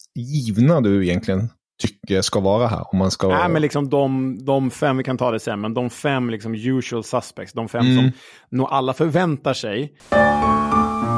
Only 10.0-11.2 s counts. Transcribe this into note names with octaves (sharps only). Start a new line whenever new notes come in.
D2 D5
A3 C#6
A3 D6
A#2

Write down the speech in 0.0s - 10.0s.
givna du egentligen tycker ska vara här. Om man ska... Nej, men liksom de, de fem, vi kan ta det sen, men de fem liksom usual suspects, de fem Mm. som nog alla förväntar sig,